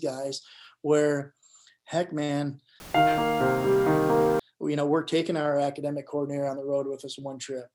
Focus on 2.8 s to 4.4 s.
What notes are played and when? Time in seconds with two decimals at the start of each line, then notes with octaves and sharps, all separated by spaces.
2.94 D#3 F5
3.18 A#3
3.40 C3
3.64 G3
3.86 D#3
4.09 A#3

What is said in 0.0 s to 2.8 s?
guys where heck, man,